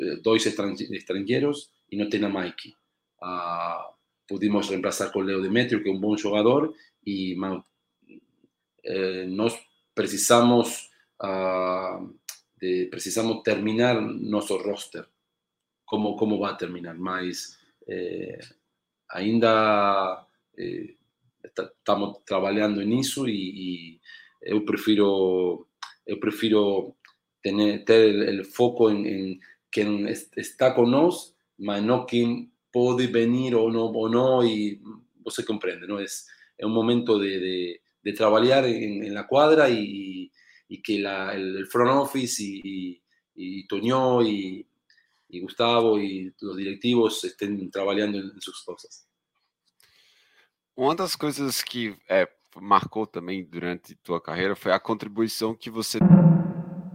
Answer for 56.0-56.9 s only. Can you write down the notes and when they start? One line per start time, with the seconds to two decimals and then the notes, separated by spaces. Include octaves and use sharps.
56.01 F3 G3
56.10 E3 F#3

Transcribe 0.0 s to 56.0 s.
dois estrangeiros e não tem a Mike. A, pudimos reemplazar con Leo Demetrio, que es un buen jugador, y eh, precisamos, de, precisamos terminar nuestro roster. Como, como va a terminar? Mas eh, ainda eh, estamos trabalhando nisso e, e eu prefiro eu prefiro ter, ter o foco em, em, quem está conosco, mas não quem pode vir ou não, ou não e você compreende, não? É, é um momento de, de, de trabalhar em, em la quadra e, e que la, el front office e, e, e Toñó e, e Gustavo e os directivos estén trabalhando em suas coisas. Uma das coisas que é, marcou também durante tua carreira foi a contribuição que você